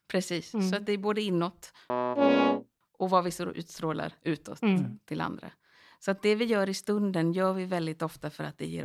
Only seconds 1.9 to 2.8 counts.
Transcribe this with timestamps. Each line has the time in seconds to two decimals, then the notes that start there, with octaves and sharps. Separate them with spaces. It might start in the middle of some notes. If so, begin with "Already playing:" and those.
Already playing: B2
2.17 A#2 G#3 B3 C#4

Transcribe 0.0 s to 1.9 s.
Precis, mm. så att det är både inåt